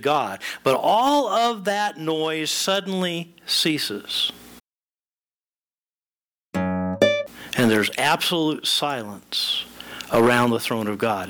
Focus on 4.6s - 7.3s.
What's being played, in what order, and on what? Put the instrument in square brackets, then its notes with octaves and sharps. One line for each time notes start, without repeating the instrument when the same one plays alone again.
[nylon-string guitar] F#2
D5